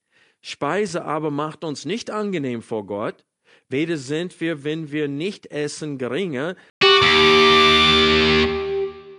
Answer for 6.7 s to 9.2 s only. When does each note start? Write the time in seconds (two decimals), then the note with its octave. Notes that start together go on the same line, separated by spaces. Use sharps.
6.82 F#4 G4 D6
7.02 D#2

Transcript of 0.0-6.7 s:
Speise aber macht uns nicht angenehm vor Gott, weder sind wir, wenn wir nicht essen, geringer,